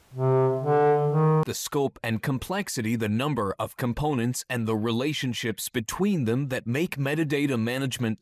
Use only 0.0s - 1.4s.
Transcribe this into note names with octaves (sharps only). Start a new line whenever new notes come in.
C3
D3
D#3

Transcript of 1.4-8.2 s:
the scope and complexity, the number of components, and the relationships between them that make metadata management